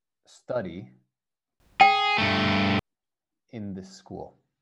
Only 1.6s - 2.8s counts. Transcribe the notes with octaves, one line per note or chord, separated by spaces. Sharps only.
G#4 G5
G2 A3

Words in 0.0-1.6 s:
study